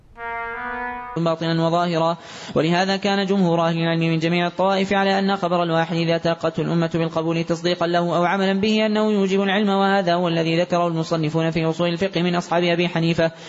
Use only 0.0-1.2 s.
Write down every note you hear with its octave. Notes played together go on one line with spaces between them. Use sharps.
A#3
B3